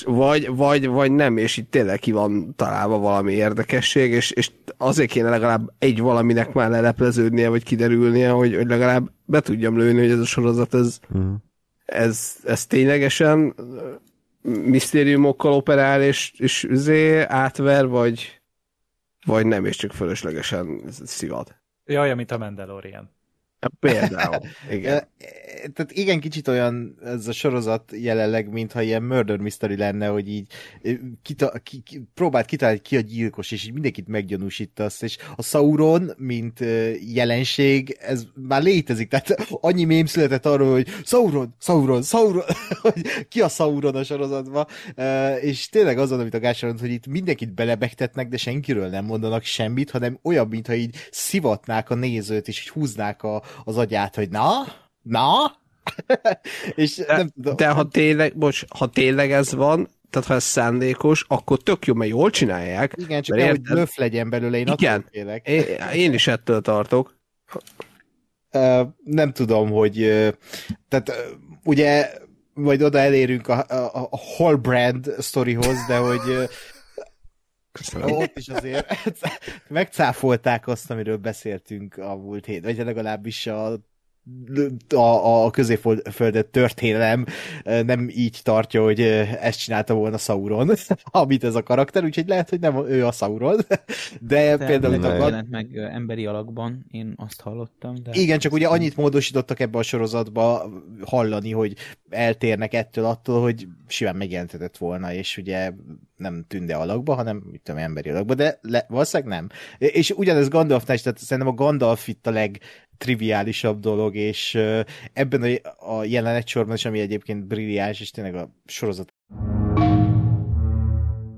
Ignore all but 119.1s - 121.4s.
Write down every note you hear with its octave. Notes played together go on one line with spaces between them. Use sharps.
A1 D#2 G#2
A#2 D#4 F5
D#2 A2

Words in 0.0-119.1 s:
vagy, vagy, vagy nem, és itt tényleg ki van találva valami érdekesség, és, és azért kéne legalább egy valaminek már lelepleződnie, vagy kiderülnie, hogy, hogy legalább be tudjam lőni, hogy ez a sorozat, ez, uh-huh. ez, ez ténylegesen misztériumokkal operál, és, és üzé átver, vagy, vagy nem, és csak fölöslegesen szivad. Jaj, mint a Mandalorian. Például, igen. Tehát igen, kicsit olyan ez a sorozat jelenleg, mintha ilyen murder mystery lenne, hogy így kita, ki, ki, próbált kitalálni ki a gyilkos, és így mindenkit meggyanúsítasz, és a Sauron, mint jelenség, ez már létezik, tehát annyi mém született arról, hogy Sauron, Sauron, Sauron, hogy ki a Sauron a sorozatban, és tényleg azon, amit a Gásaron, hogy itt mindenkit belebegtetnek, de senkiről nem mondanak semmit, hanem olyan, mintha így szivatnák a nézőt, és így húznák a, az agyát, hogy na, na, és de, nem tudom. De ha tényleg, bocs, ha tényleg ez van, tehát ha ez szándékos, akkor tök jó, mert jól csinálják. Igen, csak nem, hogy blöff legyen belőle, én Igen, én, én is ettől tartok. Uh, nem tudom, hogy uh, tehát uh, ugye majd oda elérünk a, a, a Hallbrand sztorihoz, de hogy Köszönöm. Ott is azért megcáfolták azt, amiről beszéltünk a múlt hét, vagy legalábbis a a, a középföldet történelem nem így tartja, hogy ezt csinálta volna Sauron, amit ez a karakter, úgyhogy lehet, hogy nem ő a Sauron, de, de például... Nem a... jelent meg emberi alakban, én azt hallottam. De Igen, csak ugye annyit módosítottak ebbe a sorozatba hallani, hogy eltérnek ettől attól, hogy simán megjelentetett volna, és ugye nem tünde alakba, hanem mit tudom, emberi alakba, de le, valószínűleg nem. És ugyanez Gandalfnál is, tehát szerintem a Gandalf itt a leg triviálisabb dolog, és ebben a, a jelenet sorban is, ami egyébként brilliáns, és tényleg a sorozat